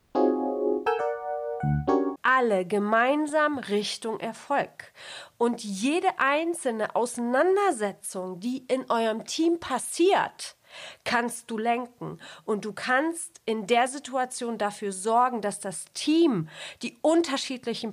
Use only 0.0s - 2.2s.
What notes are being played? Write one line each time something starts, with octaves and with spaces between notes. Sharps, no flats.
C4 D#4 F4 F#4 G#4 C#5
A4 A#4 F#5 G#5 E6 G6
A#4 D5 F#5
D2 F#5
C#4 D4 F#4 G4 A#4 C#5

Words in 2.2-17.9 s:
alle gemeinsam Richtung Erfolg. Und jede einzelne Auseinandersetzung, die in eurem Team passiert, kannst du lenken und du kannst in der Situation dafür sorgen, dass das Team die unterschiedlichen